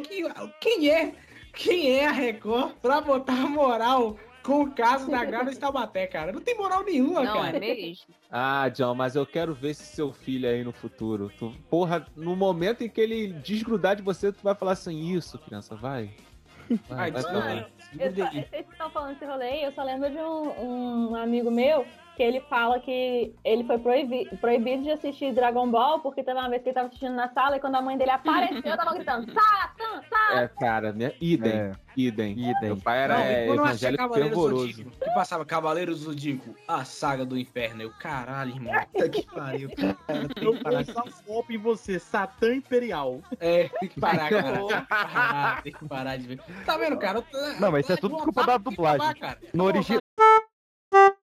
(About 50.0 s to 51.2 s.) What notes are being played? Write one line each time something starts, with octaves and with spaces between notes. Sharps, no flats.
A4
G4